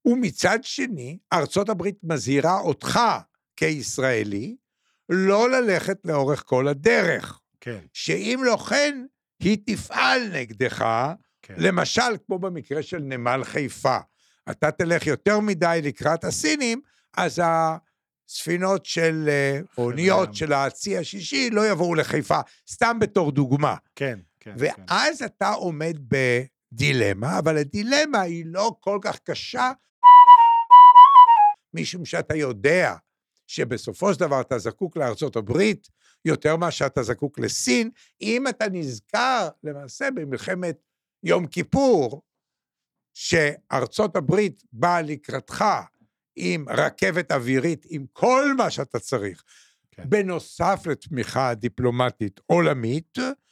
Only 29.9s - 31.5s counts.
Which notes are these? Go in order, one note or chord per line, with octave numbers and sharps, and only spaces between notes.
B5
B5
A#5
B5
B5
C#6
B5
A#5
G#5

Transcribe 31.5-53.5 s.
משום שאתה יודע שבסופו של דבר אתה זקוק לארצות הברית יותר ממה שאתה זקוק לסין, אם אתה נזכר למעשה במלחמת יום כיפור, שארצות הברית באה לקראתך עם רכבת אווירית, עם כל מה שאתה צריך, כן. בנוסף לתמיכה דיפלומטית עולמית,